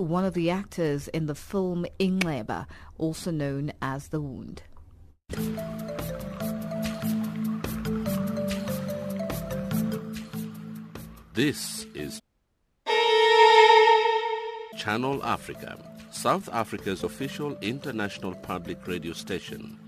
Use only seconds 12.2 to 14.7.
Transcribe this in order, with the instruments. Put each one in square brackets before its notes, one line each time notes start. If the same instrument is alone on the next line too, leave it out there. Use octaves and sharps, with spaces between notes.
[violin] A4 A#4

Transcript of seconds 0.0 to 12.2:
one of the actors in the film Inxeba, also known as The Wound. This is